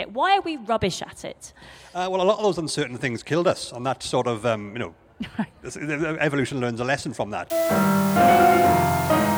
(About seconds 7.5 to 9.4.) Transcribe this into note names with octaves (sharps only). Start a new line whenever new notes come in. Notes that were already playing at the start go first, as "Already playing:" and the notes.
Already playing: E4 E5
G#2 D#3 G3
A#2 F3 G#3 C4 F4 F5
F#4 F#5
F4 F5
F4 F5
F2 C3 D#3
G#2 E3 G#3 D#4 D#5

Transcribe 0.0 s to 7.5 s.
it. Why are we rubbish at it? Uh, well, a lot of those uncertain things killed us, and that sort of, um, you know, Uh, evolution learns a lesson from that.